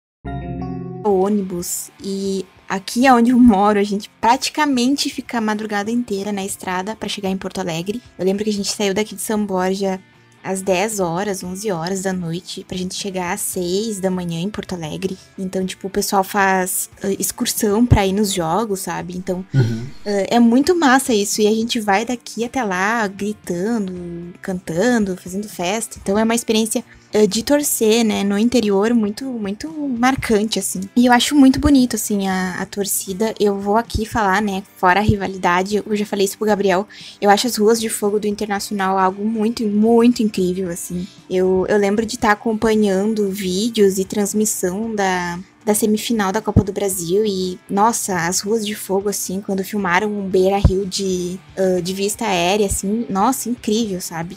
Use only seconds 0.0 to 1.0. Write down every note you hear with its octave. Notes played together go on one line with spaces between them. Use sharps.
C2 C#3 F#3 F5 A#6
C3 F3
C3 F3 F#4